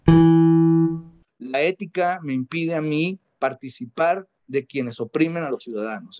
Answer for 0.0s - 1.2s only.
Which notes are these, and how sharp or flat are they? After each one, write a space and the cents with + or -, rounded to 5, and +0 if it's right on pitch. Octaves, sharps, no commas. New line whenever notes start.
E3 -5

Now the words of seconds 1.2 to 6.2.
La ética me impide a mí participar de quienes oprimen a los ciudadanos.